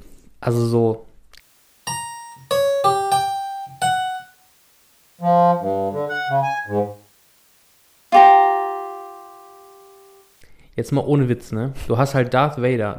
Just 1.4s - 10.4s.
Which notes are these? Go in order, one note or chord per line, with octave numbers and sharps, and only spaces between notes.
A#5
C#5
G4
G5
F#5
F3
G2
D3
F#5
C#3
G#5
G#2
F4 G4 A#5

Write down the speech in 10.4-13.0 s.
jetzt mal ohne Witz, ne? Du hast halt Darth Vader.